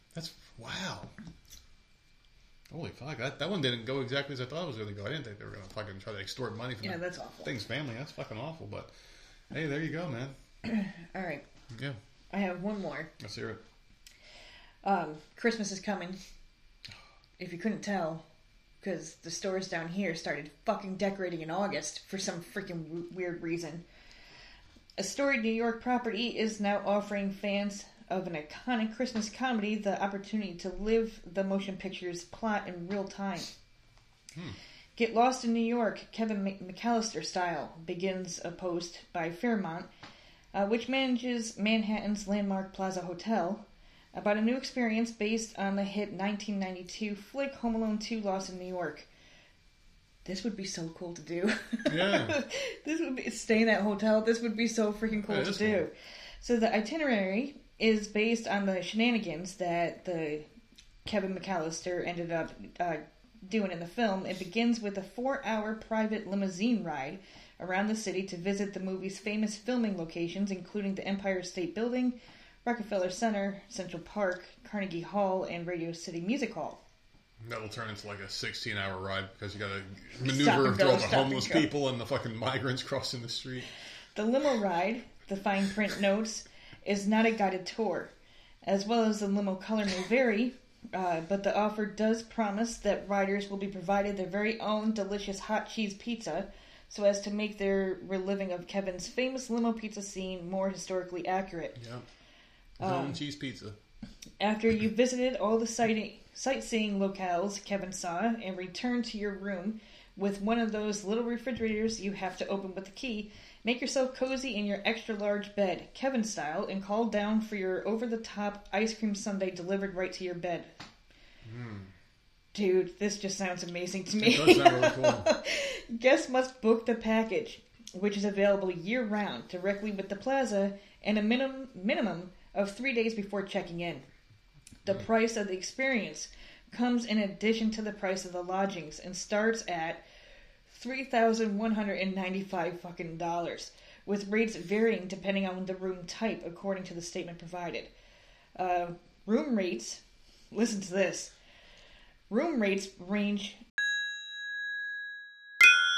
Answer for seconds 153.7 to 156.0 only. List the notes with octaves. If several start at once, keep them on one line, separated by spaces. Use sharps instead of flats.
G#6
F6 F#6 C7 D#7